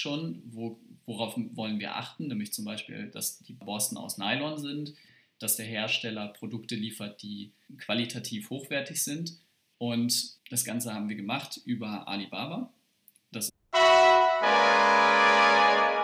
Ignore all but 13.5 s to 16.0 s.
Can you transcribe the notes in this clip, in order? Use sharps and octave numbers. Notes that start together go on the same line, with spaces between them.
F#4 E5 B5
G#3 A#3 C#4 B4 D5 G#5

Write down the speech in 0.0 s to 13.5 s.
schon, wo, worauf wollen wir achten, nämlich zum Beispiel, dass die Borsten aus Nylon sind, dass der Hersteller Produkte liefert, die qualitativ hochwertig sind. Und das Ganze haben wir gemacht über Alibaba. Das